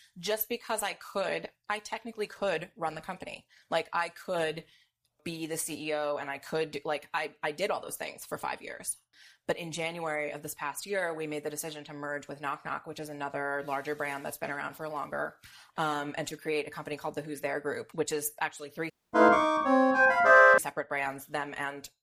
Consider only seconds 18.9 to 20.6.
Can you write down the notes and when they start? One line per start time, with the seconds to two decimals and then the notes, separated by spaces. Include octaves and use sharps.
19.14 A3 D#4 E4 B4 F5 C6
19.32 D#4 C#6 D6
19.65 C4 C#5
19.94 C5 G5 G#5
20.09 F5 B5
20.25 G#4 C5 D5 E5